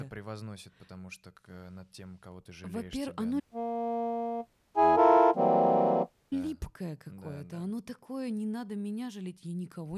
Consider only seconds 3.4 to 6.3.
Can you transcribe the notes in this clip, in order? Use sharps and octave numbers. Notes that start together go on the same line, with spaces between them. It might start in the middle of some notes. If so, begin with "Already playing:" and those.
A#3
E2 E4 G#4 G#5
E4 F4 A4 A#4
E3 F#3 G3 A#3 C4